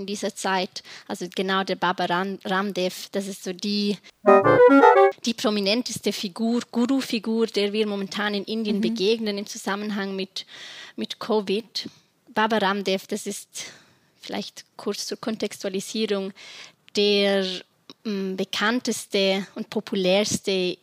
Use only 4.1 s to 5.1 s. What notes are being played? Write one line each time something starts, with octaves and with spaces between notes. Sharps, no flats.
G3 G#3 B3 D#5
C#2 A#2 D3 D4 C5 D6
B4
C#4
G#4 A#4 B4 E5 F#5 A5
G4 C#5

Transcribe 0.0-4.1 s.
in dieser Zeit. Also genau der Baba Ramdev, das ist so die,